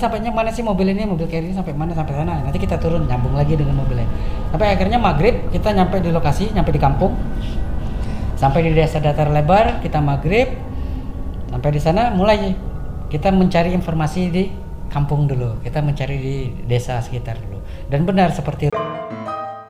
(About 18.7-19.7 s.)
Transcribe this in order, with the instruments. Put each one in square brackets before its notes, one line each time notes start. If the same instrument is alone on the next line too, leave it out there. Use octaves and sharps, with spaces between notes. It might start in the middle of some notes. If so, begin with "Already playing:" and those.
[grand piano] A#1 D#3 D6 [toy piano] A4 E5 C6
[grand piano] F5
A2
D#5 G5 D#6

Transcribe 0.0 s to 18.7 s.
sampainya mana sih mobil ini, mobil kayak ini sampai mana? Sampai sana. Nanti kita turun nyambung lagi dengan mobilnya. Sampai akhirnya maghrib kita nyampe di lokasi, nyampe di kampung, sampai di desa datar lebar kita maghrib, sampai di sana mulai. Kita mencari informasi di kampung dulu. Kita mencari di desa sekitar dulu. Dan benar seperti